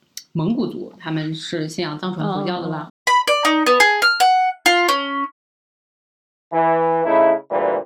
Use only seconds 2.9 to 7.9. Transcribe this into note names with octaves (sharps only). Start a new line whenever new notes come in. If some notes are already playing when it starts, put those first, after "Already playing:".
B5
D5
D#4
B3
G#4
F6
F#5
F4
C#4
E3
C#3 A3 D#4 E4
D2 A#2 E3 G3 B4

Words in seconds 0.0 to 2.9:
蒙古族，他们是信仰藏传佛教的吧？